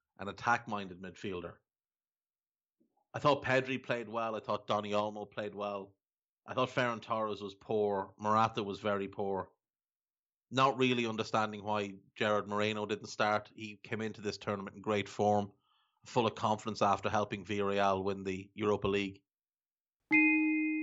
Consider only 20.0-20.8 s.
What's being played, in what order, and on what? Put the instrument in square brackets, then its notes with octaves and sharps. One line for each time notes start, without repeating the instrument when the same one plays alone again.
[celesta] D#4 C7 D#7